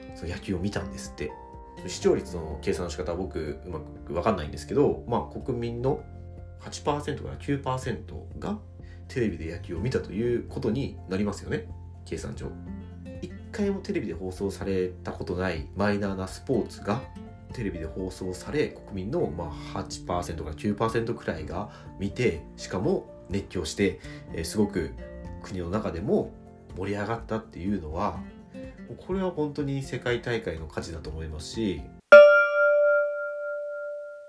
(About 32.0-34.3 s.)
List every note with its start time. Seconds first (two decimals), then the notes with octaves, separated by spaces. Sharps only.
32.12 D5 F6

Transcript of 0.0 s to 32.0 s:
その野球を見たんですって。視聴率の計算の仕方は僕うまく分かんないんですけど、まあ、国民の 8%から9%が テレビで野球を見たということになりますよね。計算上。一回もテレビで放送されたことないマイナーなスポーツが テレビで放送され国民のまあ8%から9%くらいが見てしかも熱狂して、えー、すごく国の中でも盛り上がったっていうのはこれは本当に世界大会の価値だと思いますし